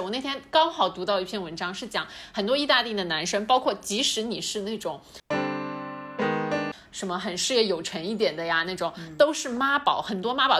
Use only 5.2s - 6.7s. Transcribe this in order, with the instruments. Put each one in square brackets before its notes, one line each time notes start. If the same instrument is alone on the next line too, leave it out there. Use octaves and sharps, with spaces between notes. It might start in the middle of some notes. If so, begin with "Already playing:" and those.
[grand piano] D3 G3 C4 D4
D#3 G#3 B3
D4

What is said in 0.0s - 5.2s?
我那天刚好读到一篇文章，是讲很多意大利的男生，包括即使你是那种